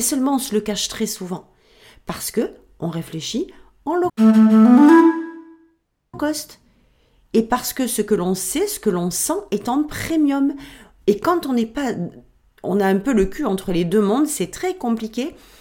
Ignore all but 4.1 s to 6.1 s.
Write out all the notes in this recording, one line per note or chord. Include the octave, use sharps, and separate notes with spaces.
A3
A3
A3
B3
D4
E4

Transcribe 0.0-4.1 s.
seulement on se le cache très souvent. Parce que on réfléchit en low